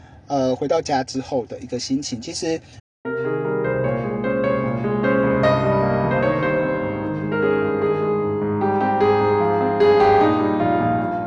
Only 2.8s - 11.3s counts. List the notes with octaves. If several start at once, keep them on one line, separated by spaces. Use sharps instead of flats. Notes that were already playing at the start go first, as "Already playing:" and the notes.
C3 A#4
D#3 G#4
G3 A#4
C2 C5
A#2 C#5
G#3
C#4 C5
C2 C#5
A#2
G#3
C#4 C5
C2
G2 D#5
G3
A#3
G1
C5
D#3 C#5
G3 C5
C4
G#2
D#3
G#3
A#4
C#4 G#4
G2
D#3 G#4
G#3
G#2
G#2
G3 G4
C4 G4
G#2 G#4
G#2
F3
C4
G2 G#4
G2 G4
A#2 D#4
G3
A#1 F4
A#1
G2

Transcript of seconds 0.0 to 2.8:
呃，回到家之后的一个心情，其实